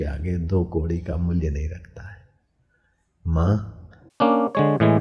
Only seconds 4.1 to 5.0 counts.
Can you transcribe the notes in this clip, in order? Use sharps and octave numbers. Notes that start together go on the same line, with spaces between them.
A#3 C#4 D4
D3 G#3 C#5
A2 E3 G#3